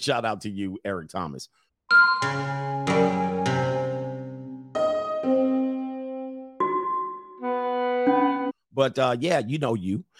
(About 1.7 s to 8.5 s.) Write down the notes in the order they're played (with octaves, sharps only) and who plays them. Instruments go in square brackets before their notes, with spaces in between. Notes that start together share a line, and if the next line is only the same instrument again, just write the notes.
[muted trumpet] C6 [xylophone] F6
[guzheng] C#3 [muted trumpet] G#5
[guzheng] F#2 G3
C3
[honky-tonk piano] D#5
C4
[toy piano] F#4
[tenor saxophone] B3
[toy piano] C#4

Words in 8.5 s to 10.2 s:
But uh, yeah, you know you.